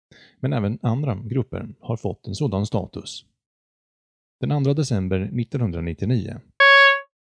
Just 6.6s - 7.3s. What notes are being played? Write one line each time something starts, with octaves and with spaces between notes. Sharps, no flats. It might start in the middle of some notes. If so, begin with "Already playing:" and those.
Already playing: C#5